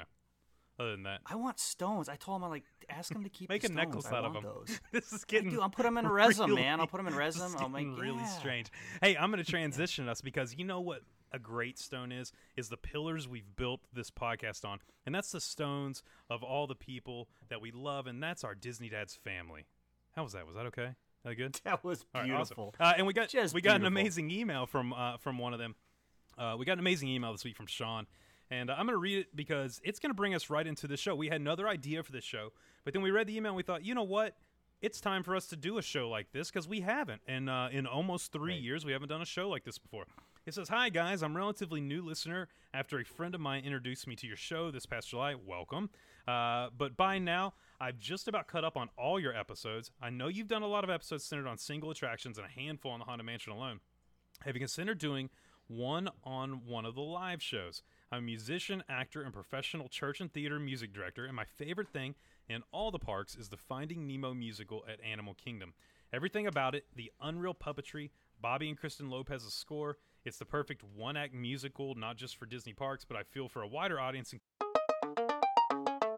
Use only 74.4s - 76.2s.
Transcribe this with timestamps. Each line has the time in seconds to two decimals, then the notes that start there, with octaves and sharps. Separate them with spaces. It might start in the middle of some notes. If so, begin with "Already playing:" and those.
74.61 G#4
74.75 D#5
74.89 D#5
75.02 D3
75.17 A#3
75.29 D4
75.43 G5
75.57 A#5
75.70 C#3
75.86 C#4
76.02 A3